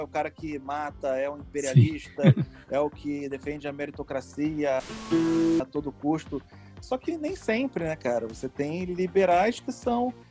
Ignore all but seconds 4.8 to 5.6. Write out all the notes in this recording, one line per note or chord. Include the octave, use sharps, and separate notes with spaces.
A3
B2 E3 E4
A3